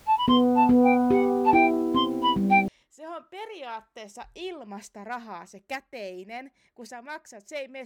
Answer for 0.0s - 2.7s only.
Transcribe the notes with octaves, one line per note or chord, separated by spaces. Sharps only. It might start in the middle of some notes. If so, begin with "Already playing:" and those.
A5
B5
B3 C6
A5
B3
G5
G4 F#5
A5
E4 G5
C4 C6
B5
G3
G5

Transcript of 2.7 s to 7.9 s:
Se on periaatteessa ilmasta rahaa, se käteinen. Kun sä maksat, se ei mene